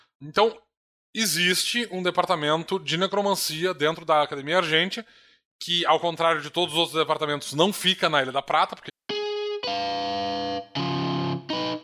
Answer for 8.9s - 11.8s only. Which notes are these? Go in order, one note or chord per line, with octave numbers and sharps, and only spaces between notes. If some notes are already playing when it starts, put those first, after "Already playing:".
G#4
B4 F5
C#3 F3
D#4 B4